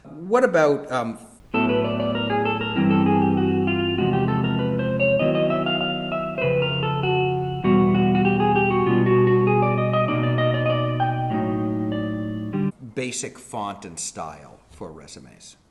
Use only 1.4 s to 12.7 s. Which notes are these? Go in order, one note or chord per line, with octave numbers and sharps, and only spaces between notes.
A2 F#3 B3 E4 A4
B4
D5
D5
A#4
G#4
A4
A#4
G2 E3 G3 C4 E4 A#4
A4
G#4
G4
F#4
F4
E2 C3 F3 G#3 F#4
G4
A4
A#4
B4
C5
C#5
D#3 F#3 B3 E4 D#5
D#5
E5
F5
F5
E5
C5
F2 C#3 B4
A#4
A4
F#4
E2 B2 G3 B3 F#4
F#4
F#4
G4
G#4
G4
F#4
B2 G3 B3 D4 F4
F#4
F#4
G#4
D5
D#5
D#5
B2 G3 A#3 D#4 D5
D5
D#5
D5
D#5
D5
G5
A2 F#3 A#3 D#4
D5
D3 G3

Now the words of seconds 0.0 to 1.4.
What about um,